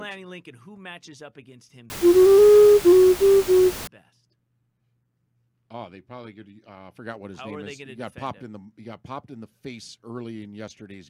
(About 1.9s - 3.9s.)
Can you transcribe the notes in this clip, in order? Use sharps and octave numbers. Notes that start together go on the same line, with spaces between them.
F4
F#4
G4
G#4
F4
F#4
G4
F#4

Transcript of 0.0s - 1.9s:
Lanning Lincoln? Who matches up against him